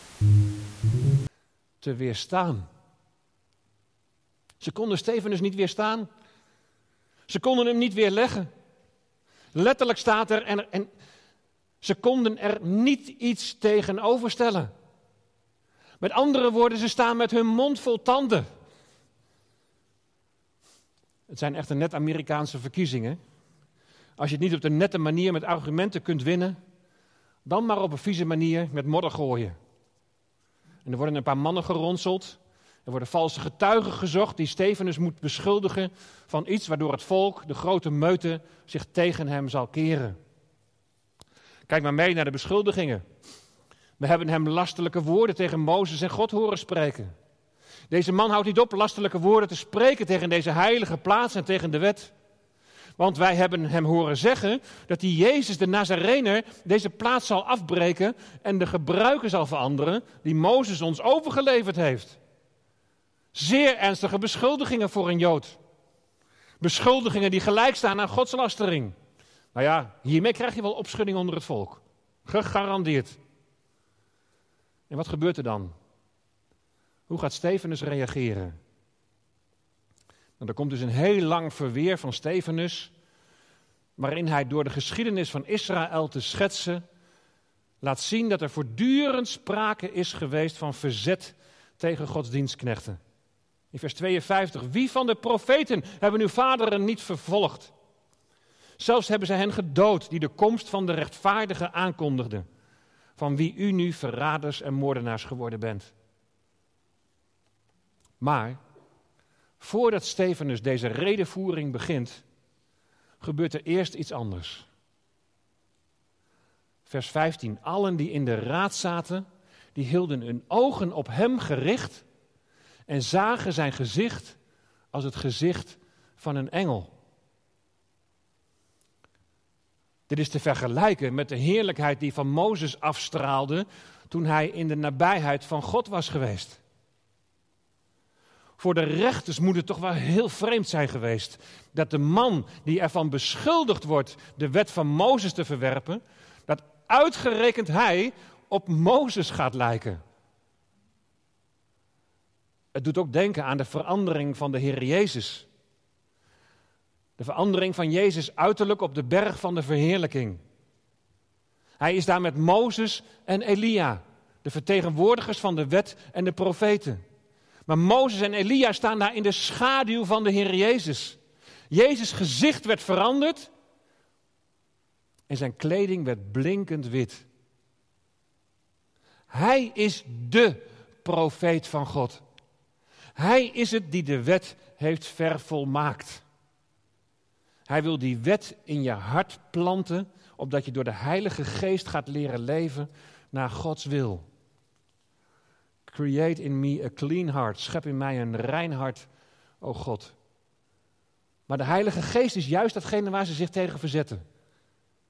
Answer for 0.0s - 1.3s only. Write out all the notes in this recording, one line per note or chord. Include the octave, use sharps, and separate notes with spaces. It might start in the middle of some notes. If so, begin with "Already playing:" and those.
G#2
A2
B2
C#3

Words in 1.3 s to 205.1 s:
te weerstaan. Ze konden Stefanus niet weerstaan. Ze konden hem niet weerleggen. Letterlijk staat er, en, en ze konden er niet iets tegenover stellen. Met andere woorden, ze staan met hun mond vol tanden. Het zijn echte net Amerikaanse verkiezingen. Als je het niet op de nette manier met argumenten kunt winnen, dan maar op een vieze manier met modder gooien. En er worden een paar mannen geronseld Er worden valse getuigen gezocht die Stefanus moet beschuldigen van iets waardoor het volk, de grote meute, zich tegen hem zal keren. Kijk maar mee naar de beschuldigingen. We hebben hem lastelijke woorden tegen Mozes en God horen spreken. Deze man houdt niet op lastelijke woorden te spreken tegen deze heilige plaats en tegen de wet. Want wij hebben hem horen zeggen dat die Jezus de Nazarener deze plaats zal afbreken en de gebruiken zal veranderen die Mozes ons overgeleverd heeft. Zeer ernstige beschuldigingen voor een Jood. Beschuldigingen die gelijk staan aan godslastering. Nou ja, hiermee krijg je wel opschudding onder het volk. Gegarandeerd. En wat gebeurt er dan? Hoe gaat Stefanus reageren? Nou, er komt dus een heel lang verweer van Stefanus, waarin hij door de geschiedenis van Israël te schetsen laat zien dat er voortdurend sprake is geweest van verzet tegen godsdienstknechten. In vers 52, wie van de profeten hebben uw vaderen niet vervolgd? Zelfs hebben ze hen gedood die de komst van de rechtvaardige aankondigden, van wie u nu verraders en moordenaars geworden bent. Maar voordat Stefanus deze redenvoering begint, gebeurt er eerst iets anders. Vers 15. Allen die in de raad zaten, die hielden hun ogen op hem gericht en zagen zijn gezicht als het gezicht van een engel. Dit is te vergelijken met de heerlijkheid die van Mozes afstraalde toen hij in de nabijheid van God was geweest. Voor de rechters moet het toch wel heel vreemd zijn geweest dat de man die ervan beschuldigd wordt de wet van Mozes te verwerpen, dat uitgerekend hij op Mozes gaat lijken. Het doet ook denken aan de verandering van de Heer Jezus. De verandering van Jezus uiterlijk op de berg van de verheerlijking. Hij is daar met Mozes en Elia, de vertegenwoordigers van de wet en de profeten. Maar Mozes en Elia staan daar in de schaduw van de Heer Jezus. Jezus' gezicht werd veranderd en zijn kleding werd blinkend wit. Hij is de profeet van God. Hij is het die de wet heeft vervolmaakt. Hij wil die wet in je hart planten, opdat je door de Heilige Geest gaat leren leven naar Gods wil. Create in me a clean heart. Schep in mij een rein hart, o God. Maar de Heilige Geest is juist datgene waar ze zich tegen verzetten.